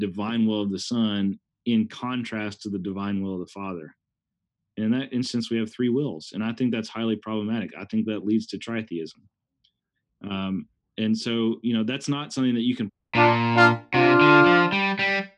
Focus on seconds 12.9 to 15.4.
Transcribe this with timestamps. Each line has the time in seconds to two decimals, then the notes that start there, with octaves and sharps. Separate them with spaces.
13.15 A#2 D4 F4
13.54 D4 F4
13.94 C3 D4 F4
14.21 D3
14.46 F3
14.72 G3
14.99 G3